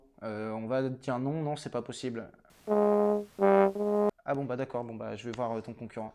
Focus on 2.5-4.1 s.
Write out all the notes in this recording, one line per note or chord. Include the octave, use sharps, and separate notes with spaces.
G#3
G3
G#3